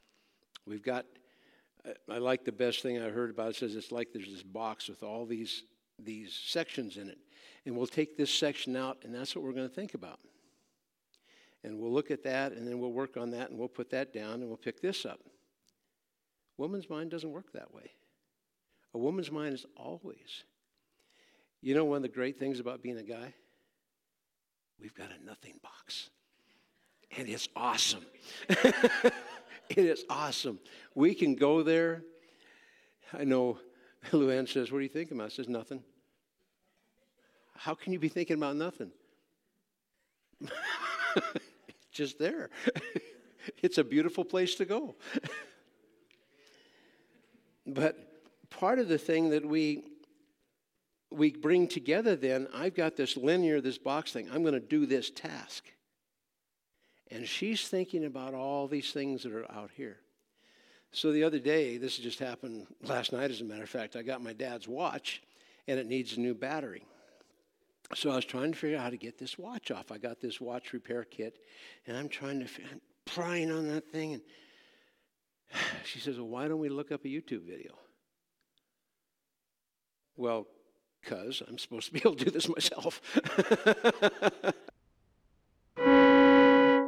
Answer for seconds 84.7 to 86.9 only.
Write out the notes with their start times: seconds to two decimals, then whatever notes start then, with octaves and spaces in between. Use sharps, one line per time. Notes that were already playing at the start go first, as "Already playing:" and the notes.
85.81 C#4 B4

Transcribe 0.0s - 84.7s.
We've got, I like the best thing I heard about it says it's like there's this box with all these, these sections in it. And we'll take this section out, and that's what we're going to think about. And we'll look at that, and then we'll work on that, and we'll put that down, and we'll pick this up. Woman's mind doesn't work that way. A woman's mind is always. You know, one of the great things about being a guy? We've got a nothing box. And it's awesome. it is awesome. We can go there. I know Luann says, What are you thinking about? I says, Nothing. How can you be thinking about nothing? Just there. it's a beautiful place to go. but part of the thing that we we bring together then, I've got this linear, this box thing. I'm going to do this task. And she's thinking about all these things that are out here. So the other day, this just happened last night, as a matter of fact, I got my dad's watch and it needs a new battery. So I was trying to figure out how to get this watch off. I got this watch repair kit and I'm trying to, I'm prying on that thing. And she says, Well, why don't we look up a YouTube video? Well, because I'm supposed to be able to do this myself.